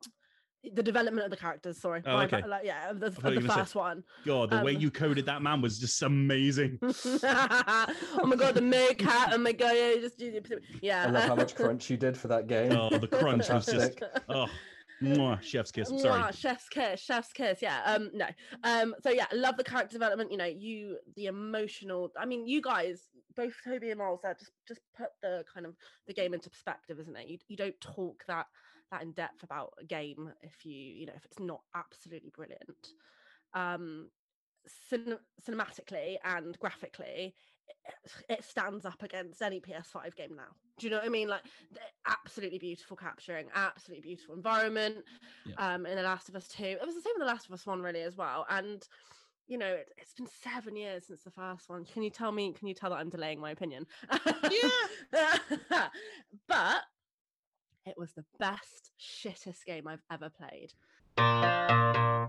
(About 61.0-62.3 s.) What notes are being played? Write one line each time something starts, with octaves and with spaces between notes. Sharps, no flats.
A#2 D4
F3
A#2
A#2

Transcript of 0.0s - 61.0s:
The development of the characters. Sorry, Oh, okay. bad, like, yeah, the, thought you of were the gonna say- first one. God, the way Um, you coded that man was just amazing. oh my god, the meerkat! Oh my god, yeah, just yeah. i love how much crunch you did for that game Oh, the crunch was just Fantastic. oh, mwah, chef's kiss. I'm sorry. Mwah, chef's kiss, chef's kiss. Yeah. Um. No. Um. So yeah, love the character development. You know, you the emotional. I mean, you guys, both Toby and Miles, there just just put the kind of the game into perspective, isn't it? You you don't talk that that in depth about a game if you you know if it's not absolutely brilliant. Um. Cin- cinematically and graphically, it, stands up against any PS5 game now. Do you know what I mean? Like, absolutely beautiful capturing, absolutely beautiful environment. Yeah. Um, in The Last of Us 2, it was the same in The Last of Us 1, really, as well. And you know, it, it's been seven years since the first one. Can you tell me? Can you tell that I'm delaying my opinion? Yeah. but it was the best shittest game I've ever played.